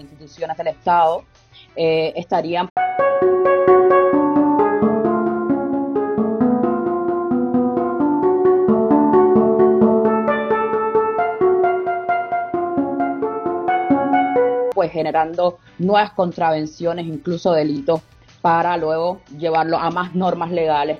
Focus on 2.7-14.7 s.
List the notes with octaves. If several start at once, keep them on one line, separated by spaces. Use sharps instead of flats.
F#5
C#5
F#4
C#5
F#4
C#5
D4
D4
G#4
A3
F4
F4
C#4
C#4
G#4
A3
B3
F4
F4
F4
B3
B3
F4
D4
F#4
F#4
A3
D4
F#4
A3
F#4
A3
A4
D5
A4
A4
A4
F5
F#4
F5
F5
F5
F5
F4
C#4
F5
A4
F4
F#5
C#4
F#5
B4